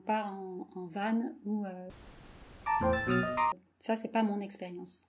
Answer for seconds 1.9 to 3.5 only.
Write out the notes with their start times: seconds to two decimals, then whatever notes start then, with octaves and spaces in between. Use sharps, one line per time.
2.66 A5 A#5 D6
2.80 E2 A2 C5 G5
2.93 E6 A6
3.07 B2 F#3 D#6 F6 A6
3.23 D#5
3.37 A#5 C6 D6 D#6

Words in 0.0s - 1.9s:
part en, en van ou